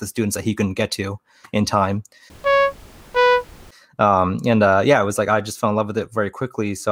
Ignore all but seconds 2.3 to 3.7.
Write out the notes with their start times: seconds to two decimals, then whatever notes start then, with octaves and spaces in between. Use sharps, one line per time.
2.45 C#5
3.15 B4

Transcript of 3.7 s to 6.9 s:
um, and uh, yeah, it was like I just fell in love with it very quickly. So